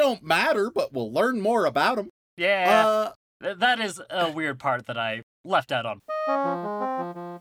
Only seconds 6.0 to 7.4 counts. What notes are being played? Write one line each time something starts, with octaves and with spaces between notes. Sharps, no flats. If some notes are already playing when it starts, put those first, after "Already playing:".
D#5
C#4
F3
G#3
C4
F3
F3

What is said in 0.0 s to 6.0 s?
don't matter, but we'll learn more about them. Yeah, Uh, that is a weird part that I left out on